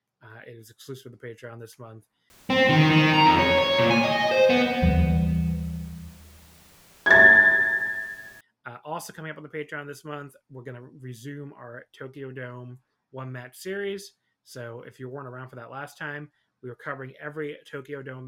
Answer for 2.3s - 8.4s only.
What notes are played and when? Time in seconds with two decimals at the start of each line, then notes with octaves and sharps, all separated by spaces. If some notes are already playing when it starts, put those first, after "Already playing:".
2.50 C4
2.69 D#3
2.90 D#3
3.13 A#5
3.26 F2
3.39 C#5
3.59 C#5
3.79 A#2
3.91 G#5
4.04 D#5
4.31 C5
4.50 B3
4.82 D#2 E3 G3
7.06 G#6 A6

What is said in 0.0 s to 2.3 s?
Uh, it is exclusive to the Patreon this month.